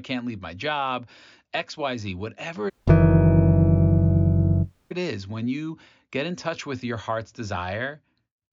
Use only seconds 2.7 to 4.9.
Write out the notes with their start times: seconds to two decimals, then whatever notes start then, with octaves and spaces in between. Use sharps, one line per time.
2.87 F#1 F#2 D#3 E3